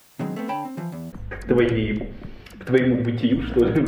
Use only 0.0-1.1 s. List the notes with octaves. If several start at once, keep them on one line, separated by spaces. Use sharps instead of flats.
B2 D3 D#3 F#3 G#3 C4
A3 B3 C4
D3 C#5 G5 A5 B5
C4
E3 F3
E2